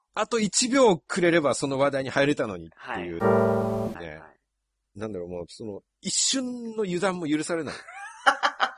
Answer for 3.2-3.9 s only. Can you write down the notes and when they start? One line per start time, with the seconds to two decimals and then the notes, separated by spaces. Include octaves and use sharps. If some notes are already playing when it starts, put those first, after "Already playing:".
Already playing: A2 G3 A#4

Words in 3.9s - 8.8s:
はいはい。なんだろう、もう、その、一瞬の油断も許されない。